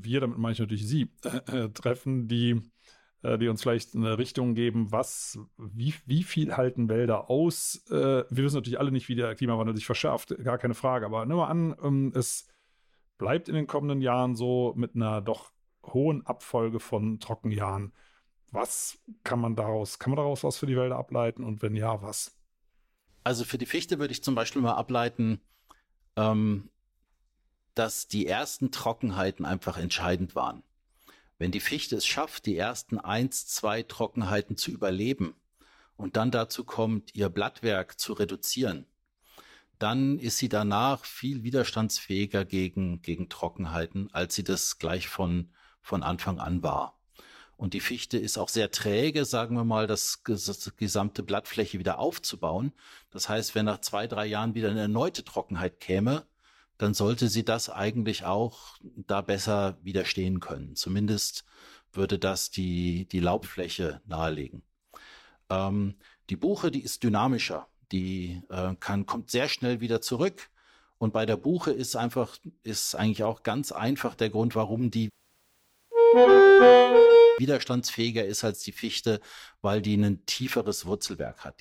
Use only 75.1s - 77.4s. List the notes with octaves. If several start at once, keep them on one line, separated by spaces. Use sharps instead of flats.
A#4
B3
G4
B3
A#4
A#4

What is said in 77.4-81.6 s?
widerstandsfähiger ist als die Fichte, weil die ein tieferes Wurzelwerk hat.